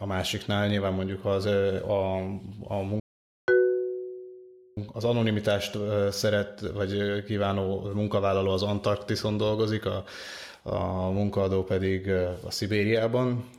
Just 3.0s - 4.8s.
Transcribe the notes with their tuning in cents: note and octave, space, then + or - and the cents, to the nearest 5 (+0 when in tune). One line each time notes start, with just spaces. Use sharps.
F#4 +0 B4 +0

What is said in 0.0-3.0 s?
a másiknál, nyilván mondjuk az, a, a,